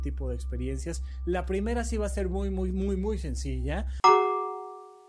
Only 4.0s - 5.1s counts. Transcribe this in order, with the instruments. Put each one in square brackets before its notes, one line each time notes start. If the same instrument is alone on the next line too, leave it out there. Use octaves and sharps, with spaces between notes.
[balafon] F#4 G#4 [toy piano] F#5 A#5 D6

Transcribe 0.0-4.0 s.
tipo de experiencias. La primera sí va a ser muy muy muy muy sencilla.